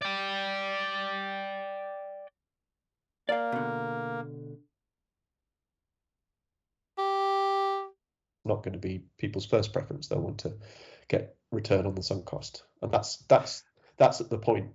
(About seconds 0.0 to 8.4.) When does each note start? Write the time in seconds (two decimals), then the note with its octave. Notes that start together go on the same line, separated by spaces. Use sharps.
0.02 D5 G5
3.29 A#3 D5 F5
3.52 B2 D3
6.98 G4